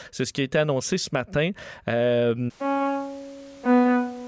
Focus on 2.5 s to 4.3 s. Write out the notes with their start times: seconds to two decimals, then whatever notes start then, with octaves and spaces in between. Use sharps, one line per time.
2.61 C#4
3.65 B3